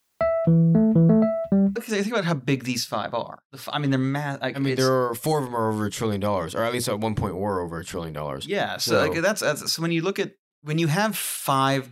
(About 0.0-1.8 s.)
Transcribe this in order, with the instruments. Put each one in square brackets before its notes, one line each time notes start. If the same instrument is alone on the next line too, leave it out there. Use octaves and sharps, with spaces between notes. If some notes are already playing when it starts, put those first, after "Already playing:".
[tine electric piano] E5
E3
A3
E3
A3
E5
G3